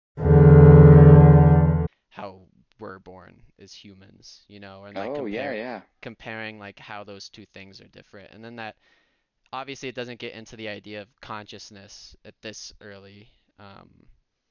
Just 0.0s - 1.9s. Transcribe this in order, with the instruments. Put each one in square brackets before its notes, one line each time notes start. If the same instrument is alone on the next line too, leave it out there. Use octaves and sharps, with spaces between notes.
[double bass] E2 D3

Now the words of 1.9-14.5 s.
how we're born as humans, you know, and like oh yeah, compare yeah. comparing like how those two things are different. And then that obviously it doesn't get into the idea of consciousness at this early um